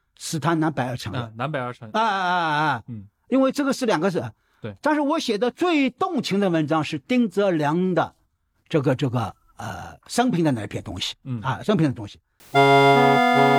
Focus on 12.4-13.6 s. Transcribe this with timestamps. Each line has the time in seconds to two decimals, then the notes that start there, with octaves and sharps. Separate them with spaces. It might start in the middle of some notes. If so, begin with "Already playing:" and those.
12.55 C#3 F5
12.95 B3
13.35 C#3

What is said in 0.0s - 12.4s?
史谈南北二城啊，南北二城，啊啊啊啊！嗯，因为这个是两个字，对。但是我写的最动情的文章是丁泽良的这个这个呃生平的那一篇东西，嗯啊生平的东西。